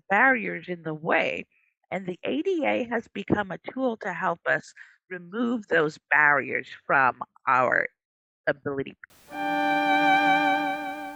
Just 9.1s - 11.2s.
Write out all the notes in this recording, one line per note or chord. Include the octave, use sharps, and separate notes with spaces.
D4 G5